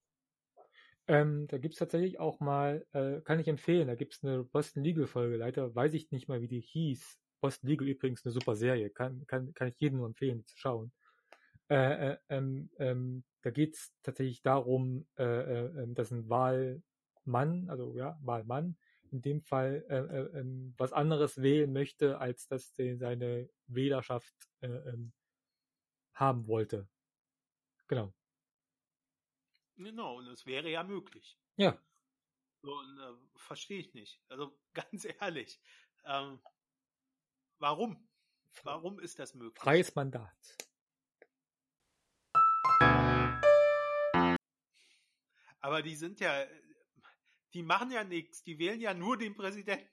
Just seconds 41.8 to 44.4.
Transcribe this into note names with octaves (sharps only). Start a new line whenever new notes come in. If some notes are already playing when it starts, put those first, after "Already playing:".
E6
C6 E6
D2 B2 G#6
D5
F2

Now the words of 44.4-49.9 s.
Aber die sind ja, die machen ja nichts, die wählen ja nur den Präsidenten.